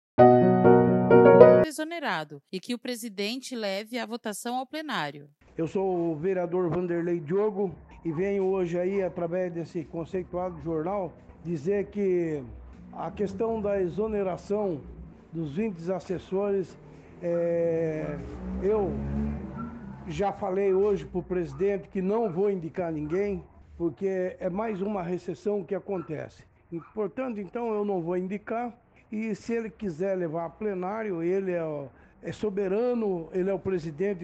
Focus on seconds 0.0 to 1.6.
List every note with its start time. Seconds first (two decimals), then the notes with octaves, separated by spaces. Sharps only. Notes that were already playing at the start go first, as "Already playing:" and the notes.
0.18 B2 D#5 F#5
0.41 F#3
0.64 B2 F#4 A#4
0.87 F#3
1.10 B2 F#4 A#4
1.25 A#4 C#5
1.32 F#3
1.40 B4 D#5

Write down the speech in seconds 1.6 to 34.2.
exonerado e que o presidente leve a votação ao plenário. Eu sou o vereador Vanderlei Diogo e venho hoje aí, através desse conceituado jornal, dizer que a questão da exoneração dos 20 assessores, é, eu já falei hoje para o presidente que não vou indicar ninguém, porque é mais uma recessão que acontece. Portanto, então eu não vou indicar. E se ele quiser levar a plenário, ele é, é soberano, ele é o presidente